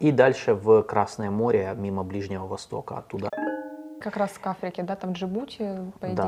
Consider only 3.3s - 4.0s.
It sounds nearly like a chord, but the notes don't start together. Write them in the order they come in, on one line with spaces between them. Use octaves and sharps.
D#5 D4 D#4 C5